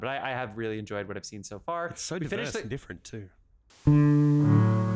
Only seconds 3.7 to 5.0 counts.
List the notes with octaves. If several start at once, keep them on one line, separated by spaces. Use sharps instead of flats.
D3
A2 F#3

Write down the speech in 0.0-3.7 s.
But I, I have really enjoyed what I've seen so far. it's so We diverse finished the- and different too.